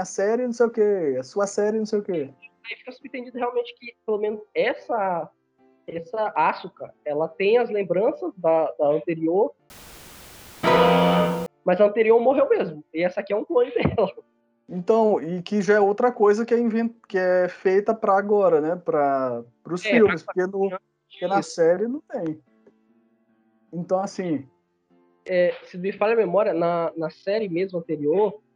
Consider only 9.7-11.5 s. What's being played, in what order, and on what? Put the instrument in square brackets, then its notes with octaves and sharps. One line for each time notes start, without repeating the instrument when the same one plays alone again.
[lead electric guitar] F2 [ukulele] E4 A#4 B4